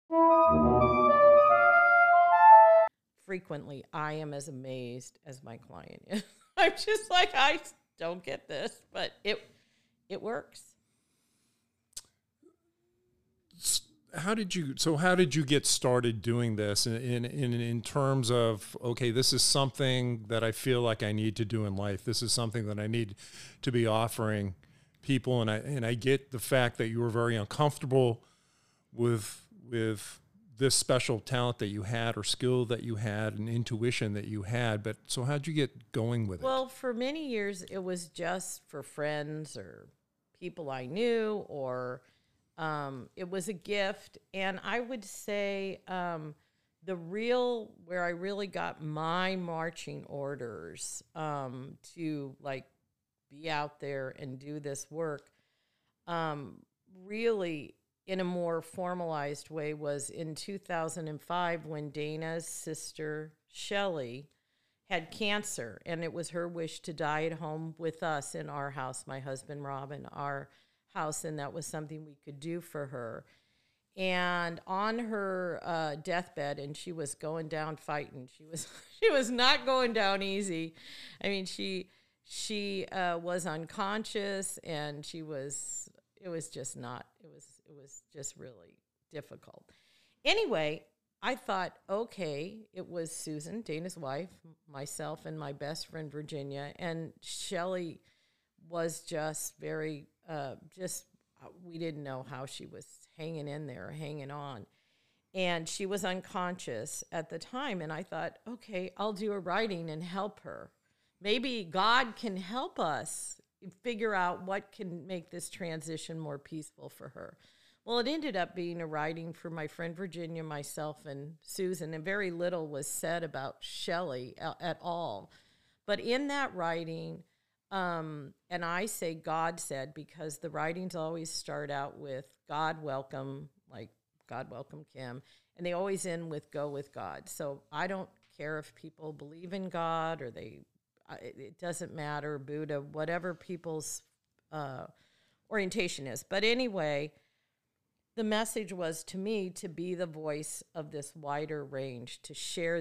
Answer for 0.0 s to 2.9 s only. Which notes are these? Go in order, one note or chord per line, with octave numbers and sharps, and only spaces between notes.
E4
D#6
D#2
B2
D6
D5
D#6
F5
F5
C6
A5
E5